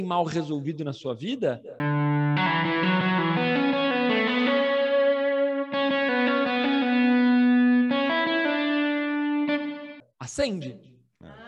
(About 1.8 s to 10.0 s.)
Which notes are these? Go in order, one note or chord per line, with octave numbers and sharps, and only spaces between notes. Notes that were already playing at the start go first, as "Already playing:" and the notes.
Already playing: D3
F#3
E3
E3
F#3
F#3
E3
B3
C#4
C#4
B3
A3
B3
C#4
C#4
C#4
B3
C#4
B3
C#4
B3
C#4
E4
E4
D4
D4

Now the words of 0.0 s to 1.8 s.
mal resolvido na sua vida